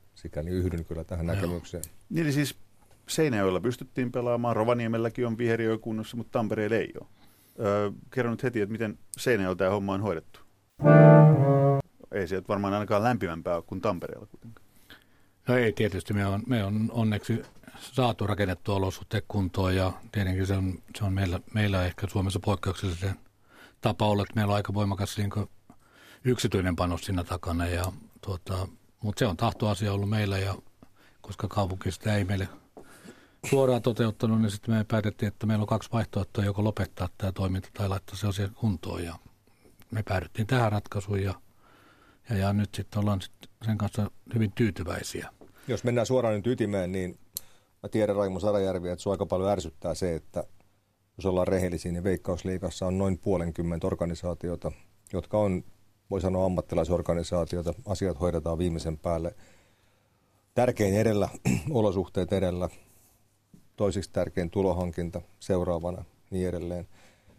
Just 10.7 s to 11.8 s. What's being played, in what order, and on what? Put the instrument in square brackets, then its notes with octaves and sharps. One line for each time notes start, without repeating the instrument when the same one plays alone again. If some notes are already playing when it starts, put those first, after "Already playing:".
[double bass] D#3 [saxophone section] F3 A3 D4
[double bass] C#3